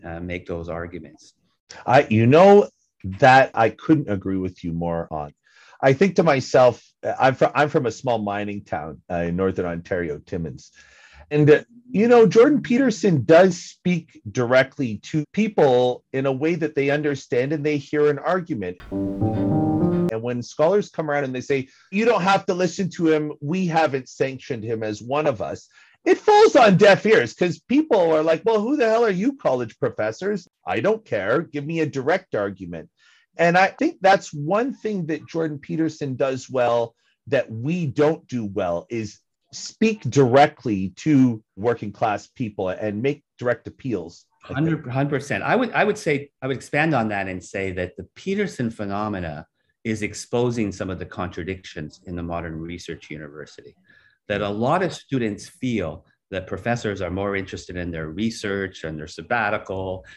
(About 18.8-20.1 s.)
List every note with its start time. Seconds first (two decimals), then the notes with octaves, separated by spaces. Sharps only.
18.92 G2
19.06 G2
19.21 A2
19.36 G2
19.51 D#3
19.80 F3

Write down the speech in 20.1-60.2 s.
And when scholars come around and they say, you don't have to listen to him, we haven't sanctioned him as one of us, it falls on deaf ears because people are like, well, who the hell are you, college professors? I don't care. Give me a direct argument. And I think that's one thing that Jordan Peterson does well that we don't do well is speak directly to working class people and make direct appeals. 100 percent. I would I would say I would expand on that and say that the Peterson phenomena is exposing some of the contradictions in the modern research university. That a lot of students feel that professors are more interested in their research and their sabbatical